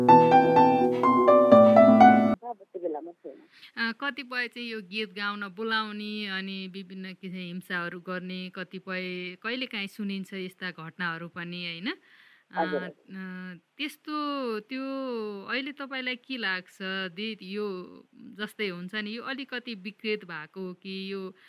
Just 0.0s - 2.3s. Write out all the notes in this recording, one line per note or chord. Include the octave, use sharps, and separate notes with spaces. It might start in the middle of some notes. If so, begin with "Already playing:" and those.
Already playing: B2
E3 A5
G5
E3
A5
B2
C6
B2
D5
A2 D5
E5
A2
F#5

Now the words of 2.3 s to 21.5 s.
कतिपय चाहिँ यो गीत गाउन बोलाउने अनि विभिन्न किसिम हिंसाहरू गर्ने कतिपय कहिलेकाहीँ सुनिन्छ यस्ता घटनाहरू पनि होइन? त्यस्तो त्यो अहिले तपाईँलाई के लाग्छ? दि यो जस्तै हुन्छ नि यो अलिकति विकृत भएको हो कि यो